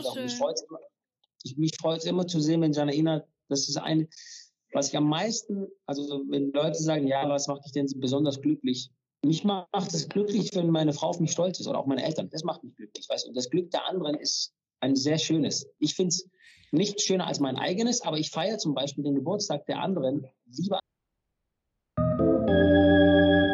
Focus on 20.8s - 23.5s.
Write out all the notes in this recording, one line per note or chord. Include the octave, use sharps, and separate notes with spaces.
E2 B2 D#5
A3 C4 E4
F2 D4 G4 G#6